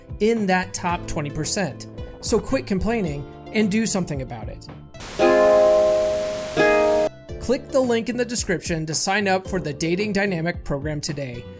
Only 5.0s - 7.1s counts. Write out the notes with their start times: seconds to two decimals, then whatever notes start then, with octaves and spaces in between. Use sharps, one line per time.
5.19 G#3 C4 F4 G#4
6.57 A#3 D#4 G#4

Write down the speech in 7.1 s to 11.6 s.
Click the link in the description to sign up for the Dating Dynamic program today